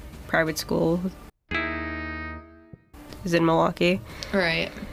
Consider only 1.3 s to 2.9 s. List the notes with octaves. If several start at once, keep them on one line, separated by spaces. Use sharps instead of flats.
D#2 D#4 E4 G#4